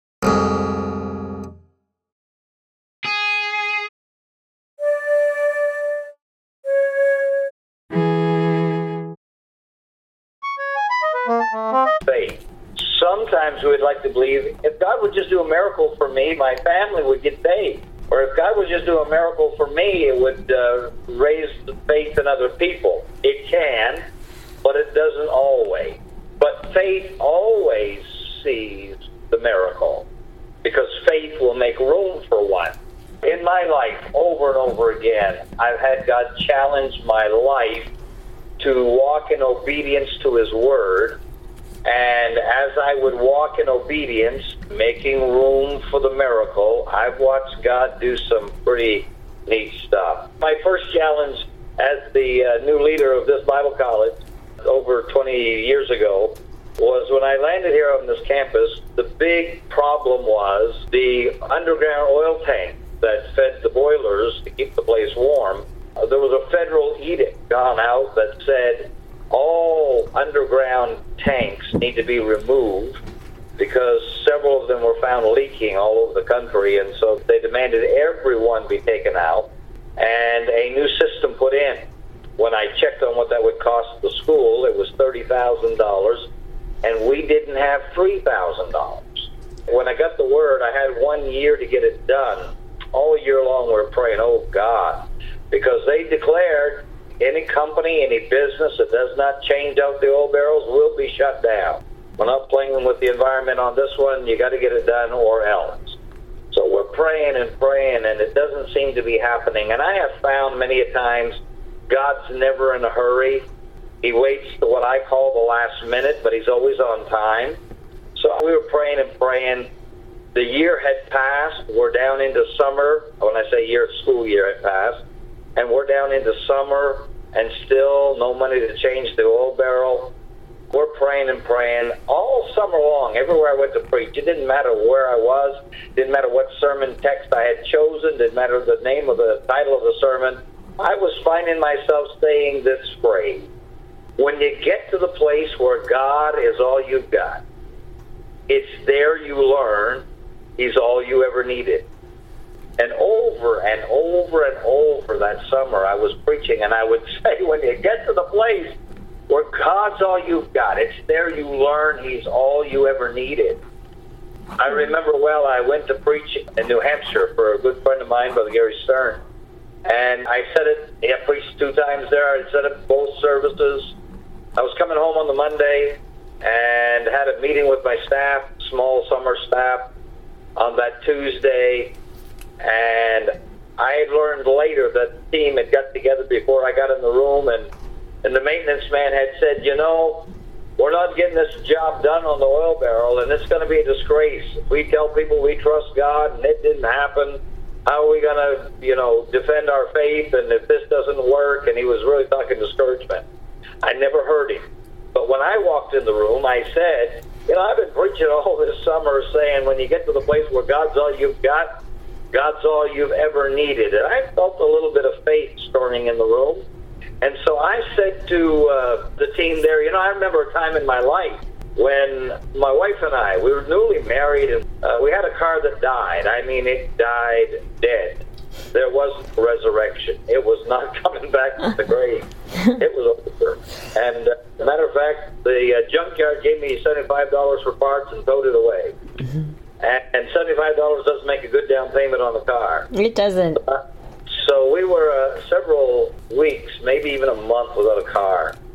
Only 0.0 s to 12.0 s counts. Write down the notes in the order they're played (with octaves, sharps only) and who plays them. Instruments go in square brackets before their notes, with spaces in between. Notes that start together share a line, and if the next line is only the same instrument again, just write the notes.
[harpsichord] C2 F2 G#2
[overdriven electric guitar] G#4
[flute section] D5
C#5
[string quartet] E3 G#4
[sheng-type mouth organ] C#6
C#5
G#5
B5
D#5
B4
A#3
A5
A3
C4
D#5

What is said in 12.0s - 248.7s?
faith. Sometimes we'd like to believe if God would just do a miracle for me, my family would get saved. Or if God would just do a miracle for me, it would uh, raise the faith in other people. It can, but it doesn't always. But faith always sees the miracle because faith will make room for one. In my life, over and over again, I've had God challenge my life to walk in obedience to His Word and as I would walk in obedience, making room for the miracle, I've watched God do some pretty neat stuff. My first challenge as the uh, new leader of this Bible college over 20 years ago was when I landed here on this campus, the big problem was the underground oil tank that fed the boilers to keep the place warm. Uh, there was a federal edict gone out that said all underground tanks need to be removed because several of them were found leaking all over the country, and so they demanded everyone be taken out and a new system put in. When I checked on what that would cost the school, it was $30,000, and we didn't have $3,000. When I got the word, I had one year to get it done. All year long, we we're praying, oh God, because they declared any company, any business that does not change out the oil barrels will be shut down. We're not playing with the environment on this one. You got to get it done or else. So we're praying and praying, and it doesn't seem to be happening. And I have found many a times God's never in a hurry. He waits to what I call the last minute, but He's always on time. So we were praying and praying. The year had passed. We're down into summer. When I say year, school year had passed. And we're down into summer and still no money to change the oil barrel. We're praying and praying all summer long, everywhere I went to preach. It didn't matter where I was, didn't matter what sermon text I had chosen, didn't matter the name of the title of the sermon. I was finding myself saying this phrase When you get to the place where God is all you've got, it's there you learn He's all you ever needed. And over and over and over that summer, I was preaching, and I would say, when you get to the place where God's all you've got, it's there you learn He's all you ever needed. I remember well, I went to preach in New Hampshire for a good friend of mine, Brother Gary Stern. And I said it, I preached two times there. I said it both services. I was coming home on the Monday and had a meeting with my staff, small summer staff, on that Tuesday and I learned later that the team had got together before I got in the room, and and the maintenance man had said, you know, we're not getting this job done on the oil barrel, and it's going to be a disgrace. We tell people we trust God and it didn't happen, how are we going to, you know, defend our faith? And if this doesn't work, and he was really talking discouragement. I never heard him. But when I walked in the room, I said, you know, I've been preaching all this summer saying when you get to the place where God's all you've got, God's all you've ever needed. And I felt a little bit of faith stirring in the room. And so I said to uh, the team there, you know, I remember a time in my life when my wife and I, we were newly married and uh, we had a car that died. I mean, it died dead. There wasn't resurrection. It was not coming back from the grave. it was over. And uh, as a matter of fact, the uh, junkyard gave me $75 for parts and towed it away. Mm-hmm. And, and $75 doesn't make a good down payment on the car. It doesn't. Uh, so we were uh, several weeks, maybe even a month without a car.